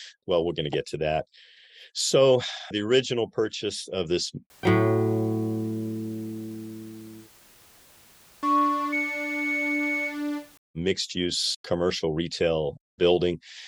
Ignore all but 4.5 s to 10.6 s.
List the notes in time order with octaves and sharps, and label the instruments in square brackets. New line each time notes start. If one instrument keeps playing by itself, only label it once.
[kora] A2 F#3 G5
[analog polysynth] D4 [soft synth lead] C#6
[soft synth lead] C#7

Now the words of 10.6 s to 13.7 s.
mixed use commercial retail building